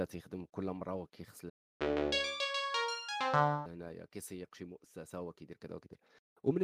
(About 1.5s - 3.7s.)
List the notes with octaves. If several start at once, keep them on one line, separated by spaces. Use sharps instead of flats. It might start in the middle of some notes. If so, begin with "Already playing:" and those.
D2
D2
C#5
D6
C#5
C#5
A#4
F6
G#5
C4
D3